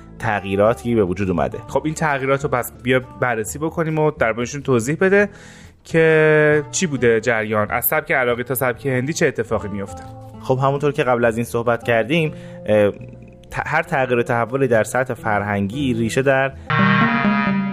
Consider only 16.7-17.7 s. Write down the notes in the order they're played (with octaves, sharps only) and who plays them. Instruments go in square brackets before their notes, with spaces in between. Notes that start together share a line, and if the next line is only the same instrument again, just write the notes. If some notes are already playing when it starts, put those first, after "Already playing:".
Already playing: [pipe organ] B2 D#3
[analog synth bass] G3
[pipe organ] C#3 [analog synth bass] A#3
[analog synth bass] G#3
G3